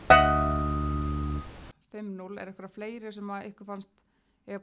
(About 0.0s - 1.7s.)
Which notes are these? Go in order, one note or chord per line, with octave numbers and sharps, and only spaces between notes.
D2 D#5 E5 F#5 D#6